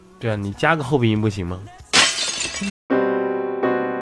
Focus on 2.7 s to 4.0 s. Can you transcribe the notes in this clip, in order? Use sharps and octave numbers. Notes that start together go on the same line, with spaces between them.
B2 G3 C4 F#4
B2 G3 C4 F#4